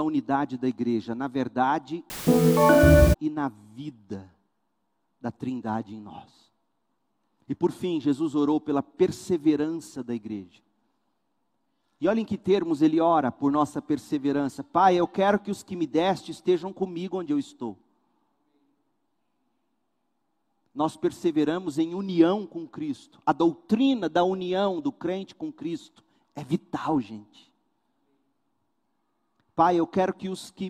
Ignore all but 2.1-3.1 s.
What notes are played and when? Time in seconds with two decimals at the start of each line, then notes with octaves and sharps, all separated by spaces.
2.27 E3 B3 A4
2.57 D5 A5 C#6
2.69 C#4 E4 F#6
2.83 D#2
2.98 A#1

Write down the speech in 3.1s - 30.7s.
e na vida da Trindade em nós. E por fim, Jesus orou pela perseverança da igreja. E olhem que termos ele ora por nossa perseverança. Pai, eu quero que os que me deste estejam comigo onde eu estou nós perseveramos em união com Cristo. A doutrina da união do crente com Cristo é vital, gente. Pai, eu quero que os que